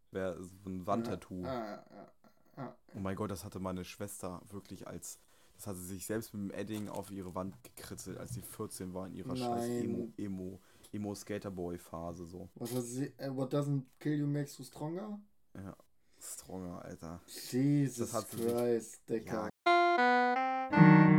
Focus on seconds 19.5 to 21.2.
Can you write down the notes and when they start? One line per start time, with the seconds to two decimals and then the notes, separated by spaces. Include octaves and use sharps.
19.66 F4
19.98 B3
20.36 C4
20.73 D#3 F#3 D4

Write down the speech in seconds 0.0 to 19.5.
Wäre so ein Wandtattoo. Ah, ah, ah. Oh mein Gott, das hatte meine Schwester wirklich als. Das hatte sie sich selbst mit dem Edding auf ihre Wand gekritzelt, als sie 14 war in ihrer scheiß. Emo, Emo, Emo Skaterboy-Phase so. Was hat sie? äh, What doesn't kill you makes you stronger? Ja. Stronger, Alter. Jesus hat Christ, Dicker.